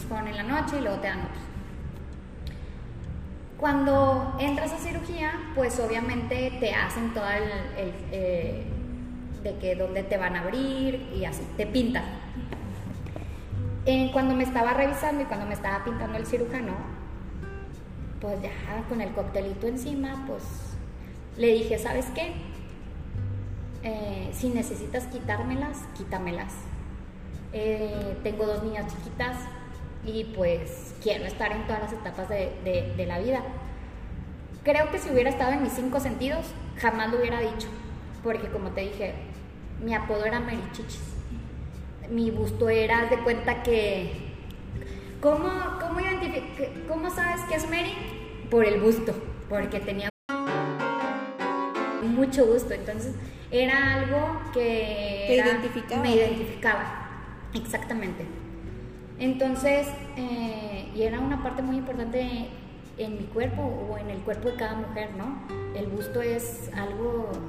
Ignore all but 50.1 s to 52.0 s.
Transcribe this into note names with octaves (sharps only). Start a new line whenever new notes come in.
C#4 F6
D3 D#3 F#3 G3 C#4
A#3 C#4 A#4 C5
G#3 C4 C#4
F#3 G3 C#4 B4 C#5
A3 C4 C#4 F4 A4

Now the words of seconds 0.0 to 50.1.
fueron en la noche y luego te dan otros. Cuando entras a cirugía, pues obviamente te hacen todo el, eh, de que dónde te van a abrir y así, te pintan. cuando me estaba revisando y cuando me estaba pintando el cirujano, pues ya con el coctelito encima, pues le dije, ¿sabes qué? Eh, si necesitas quitármelas, quítamelas. Eh, tengo dos niñas chiquitas y pues quiero estar en todas las etapas de, de la vida. Creo que si hubiera estado en mis cinco sentidos, jamás lo hubiera dicho, porque como te dije, mi apodo era Merichichis. Mi busto era, de cuenta que... ¿Cómo, cómo, ¿Cómo sabes que es Mary? Por el busto, porque tenía